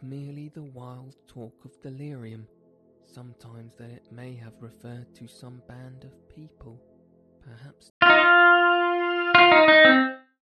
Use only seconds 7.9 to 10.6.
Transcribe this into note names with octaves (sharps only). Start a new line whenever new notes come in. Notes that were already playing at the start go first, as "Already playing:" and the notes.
F4
D#4
F4
F4
D#4
D#4
C4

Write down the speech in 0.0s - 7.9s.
merely the wild talk of delirium, sometimes that it may have referred to some band of people, perhaps